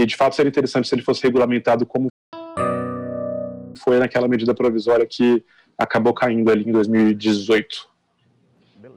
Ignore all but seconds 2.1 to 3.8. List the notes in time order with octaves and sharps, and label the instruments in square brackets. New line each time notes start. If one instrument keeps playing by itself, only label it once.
[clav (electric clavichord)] E4
[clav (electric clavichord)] F#2 B2 [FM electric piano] D5 D#5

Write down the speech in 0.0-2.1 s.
de fato seria interessante se ele fosse regulamentado como